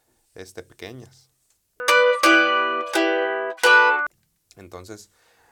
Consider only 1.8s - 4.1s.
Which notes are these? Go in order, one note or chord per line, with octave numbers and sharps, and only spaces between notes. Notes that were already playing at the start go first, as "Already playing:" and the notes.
Already playing: B3
B4 D5
B3 E4 G4 B4 D5
B3 E4 G4
D4 F#4 A4 B4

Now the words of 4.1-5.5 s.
Entonces,